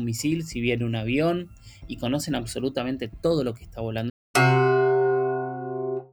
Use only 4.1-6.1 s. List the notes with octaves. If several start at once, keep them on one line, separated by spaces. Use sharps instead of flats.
C3 F#4